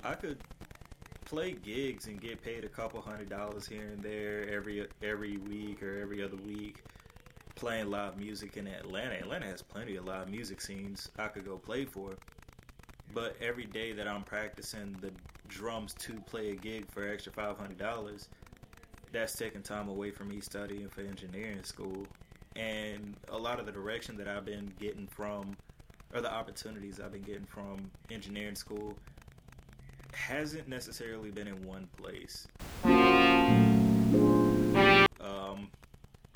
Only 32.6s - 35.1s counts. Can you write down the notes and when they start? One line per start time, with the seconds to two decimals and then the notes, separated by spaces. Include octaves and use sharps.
32.85 F3 A#3 C#4 F#4
33.48 A#2 F#3 A3
34.11 B3 D4 F4 G#4 C5
34.75 F3 G3 A#3 D#4 G4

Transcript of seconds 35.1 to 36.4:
Um,